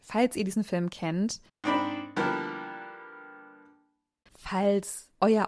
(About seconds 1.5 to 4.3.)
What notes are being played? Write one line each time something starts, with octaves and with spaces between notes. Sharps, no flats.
G#2 C4 D4 B5
D3 F3 G3 A#3 B3 E4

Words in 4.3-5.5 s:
falls euer